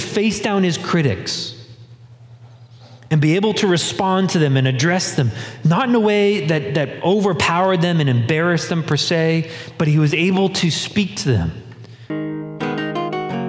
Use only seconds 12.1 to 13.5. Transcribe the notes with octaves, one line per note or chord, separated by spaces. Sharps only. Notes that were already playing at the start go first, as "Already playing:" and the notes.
Already playing: D#3 G#3 D#4
D#3 G#3 B3
D#4
F4
F#4
C#3 F#3 A#3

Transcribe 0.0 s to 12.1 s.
face down his critics and be able to respond to them and address them, not in a way that, that overpowered them and embarrassed them per se, but he was able to speak to them.